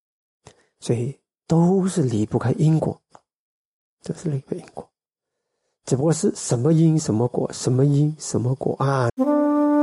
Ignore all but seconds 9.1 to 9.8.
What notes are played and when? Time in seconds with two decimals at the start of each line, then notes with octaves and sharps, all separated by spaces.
9.18 C4
9.25 D4